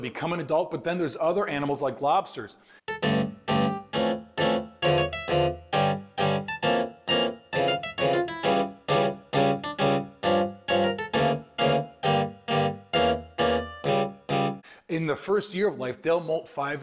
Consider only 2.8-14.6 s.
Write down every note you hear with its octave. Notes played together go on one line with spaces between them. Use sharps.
A4
A1 G2 D3 A3 A4
A1 G2 D3 A3 G4
F2 E3 A3 C#4
F2 E3 A3 C#4 A4
E2 D3 F3 C#5
C#5
E5
E2 D3 F3
G2 D3 G3 C#4 G5
G2 D3 G3 C#4 G5
A5
F2 E3 A#3 C#4 A5
F2 E3 A#3 C#4 A#5
F2 C#3 E3 A5
F5
E5
F2 C#3 E3 C#5
F4
E4
C#2 C#3 E3 G3 C#4
C#2 C#3 E3 G3 C#4 D4
C#2 C#3 G3 C#4 D4
D4
C#2 C#3 G3 C#4
G2 F3 C#4 D4
G2 F3 C#4 C#5
A#4
A4
D2 C#3 E3 A#3 C#4 A4
D2 C#3 E3 A#3 C#4 F5
G2 D3 G3 A#3 G5
G2 D3 G3 A#3
E2 E3 A#3 C#4 F5
E2 E3 A#3 C#4 D5
C#2 C#3 G3
C#2 C#3 G3